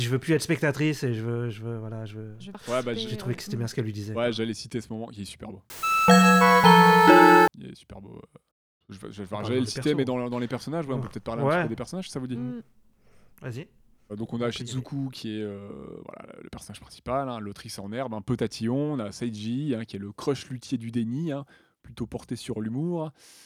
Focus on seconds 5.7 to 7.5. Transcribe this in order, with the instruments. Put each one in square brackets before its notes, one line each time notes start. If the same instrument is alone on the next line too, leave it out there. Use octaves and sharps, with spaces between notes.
[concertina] E6
[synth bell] F#3 F5 G#6
[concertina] B4 C#6
[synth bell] F3 A#5 G7 [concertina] A4
[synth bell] D#4 F4 C#5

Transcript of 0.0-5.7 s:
dit je veux plus être spectatrice et je veux, je veux, voilà, je veux. Je vais Ouais, bah, J'ai trouvé que c'était bien ce qu'elle lui disait. Ouais, j'allais citer ce moment. Il est super beau.